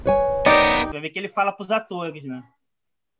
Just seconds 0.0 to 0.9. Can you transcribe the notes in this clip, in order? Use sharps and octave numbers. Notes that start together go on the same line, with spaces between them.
B4 C#5 G#5
B3 D#4 G4 A#4 D5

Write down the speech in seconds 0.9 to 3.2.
Vai ver que ele fala pros atores, né?